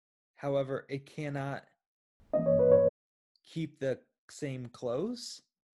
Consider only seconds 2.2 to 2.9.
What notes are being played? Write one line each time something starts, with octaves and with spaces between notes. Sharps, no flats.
E3 A#3 C#4 D#5
C#5
B4
C#5